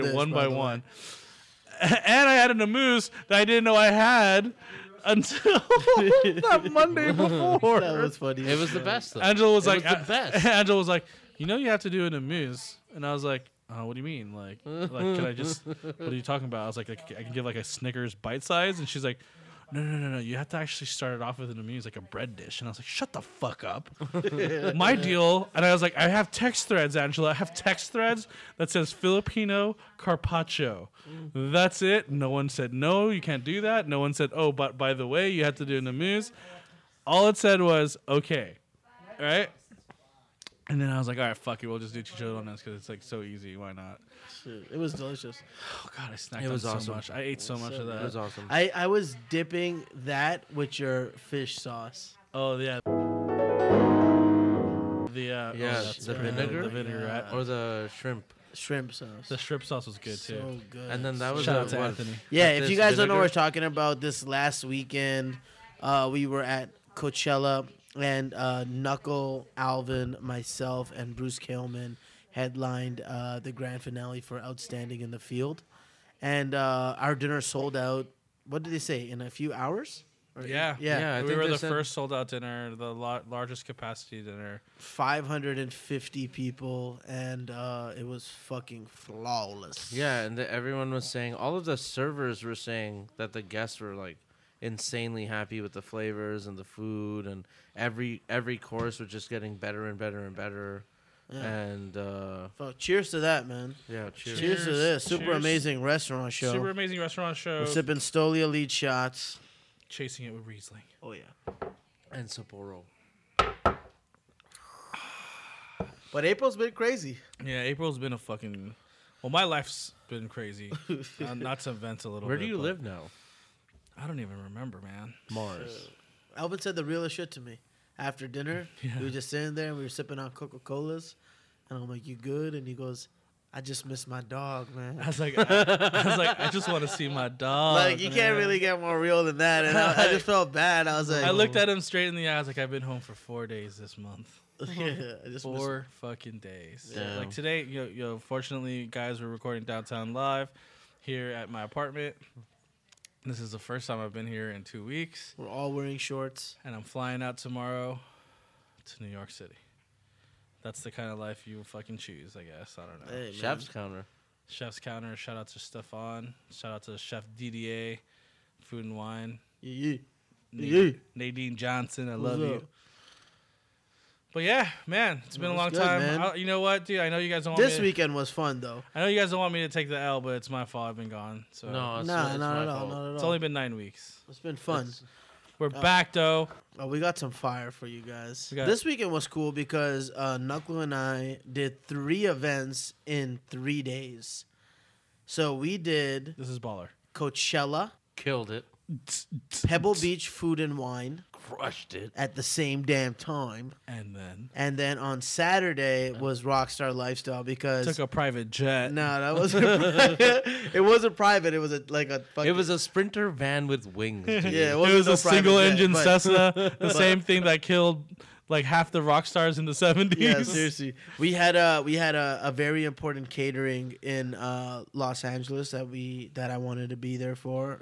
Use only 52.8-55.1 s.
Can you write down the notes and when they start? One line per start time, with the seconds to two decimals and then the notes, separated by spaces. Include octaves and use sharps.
52.86 G#2 E3 B3 E4 G#4
53.28 F#4 A4
53.38 A4 C#5
53.49 G#4 B4
53.59 F#4 A4
53.70 G#2 D#3 G#3 B3 E4 G#4
53.80 D#4 F#4
53.90 D#4
54.01 E4
54.12 E4
54.53 F#2 D#3 G#3 B3 D#4 F#4